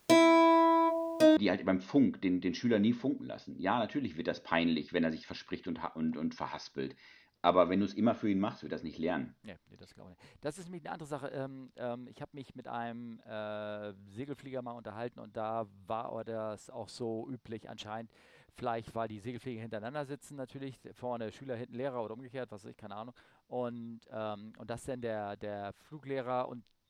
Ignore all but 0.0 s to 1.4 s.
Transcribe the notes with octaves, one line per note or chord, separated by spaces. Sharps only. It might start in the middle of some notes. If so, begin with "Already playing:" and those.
E4
D#4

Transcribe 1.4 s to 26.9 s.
die halt beim Funk den, den Schüler nie funken lassen. Ja, natürlich wird das peinlich, wenn er sich verspricht und, und, und verhaspelt. Aber wenn du es immer für ihn machst, wird das nicht lernen. Ja, nee, das glaube ich nicht. Das ist nämlich eine andere Sache. Ähm, ähm, ich habe mich mit einem äh, Segelflieger mal unterhalten und da war das auch so üblich anscheinend. Vielleicht, weil die Segelflieger hintereinander sitzen, natürlich, vorne Schüler, hinten Lehrer oder umgekehrt, was weiß ich, keine Ahnung. Und, ähm, und dass dann der, der Fluglehrer und